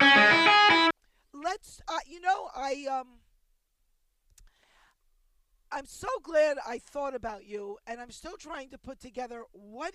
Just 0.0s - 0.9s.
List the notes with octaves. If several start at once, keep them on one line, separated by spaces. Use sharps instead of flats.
C#4
G#3
E4
G#4
E4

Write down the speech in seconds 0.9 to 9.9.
let's. Uh, you know, I um. I'm so glad I thought about you, and I'm still trying to put together what